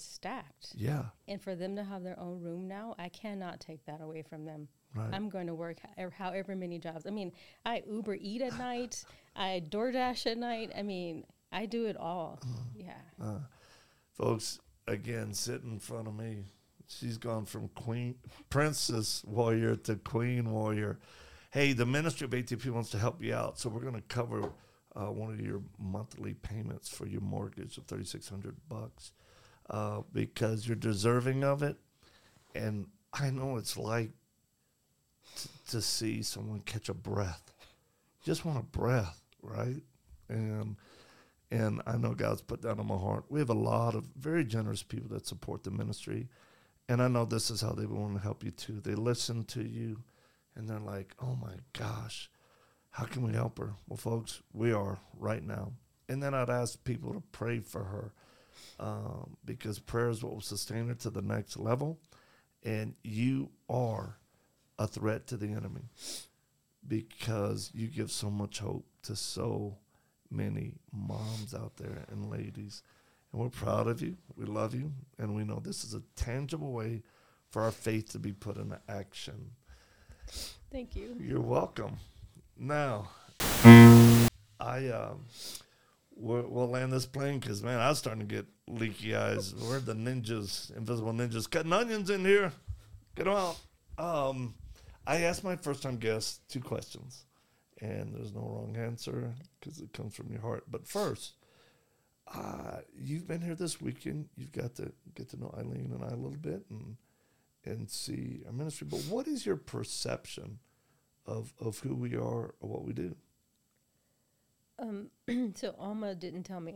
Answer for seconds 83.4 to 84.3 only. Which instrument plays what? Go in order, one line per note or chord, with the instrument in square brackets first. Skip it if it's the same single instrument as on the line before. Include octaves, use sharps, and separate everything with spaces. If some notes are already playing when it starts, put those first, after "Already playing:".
[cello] A#2